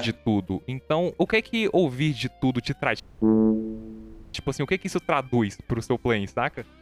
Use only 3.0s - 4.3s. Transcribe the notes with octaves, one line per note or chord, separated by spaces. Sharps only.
A2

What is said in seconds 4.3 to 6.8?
Tipo assim, o que é que isso traduz pro seu playing, saca?